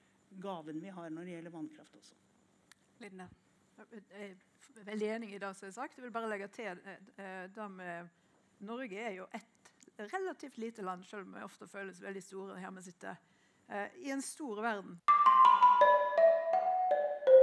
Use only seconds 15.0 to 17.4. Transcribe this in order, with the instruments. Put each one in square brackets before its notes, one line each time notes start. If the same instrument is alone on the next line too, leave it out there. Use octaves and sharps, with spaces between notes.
[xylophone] D6
C6
B5
B5
D5
E5
F#5
D5
C5